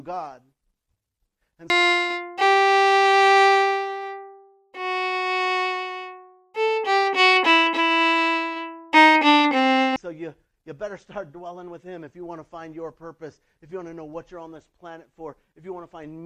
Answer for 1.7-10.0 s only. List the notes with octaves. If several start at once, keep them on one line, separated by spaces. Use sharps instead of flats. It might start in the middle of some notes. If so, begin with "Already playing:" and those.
Already playing: F4
G4
F#4
A4
G4
F#4
E4
E4
D#4
D4
C4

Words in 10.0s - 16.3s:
so you, you better start dwelling with Him if you want to find your purpose, if you want to know what you're on this planet for, if you want to find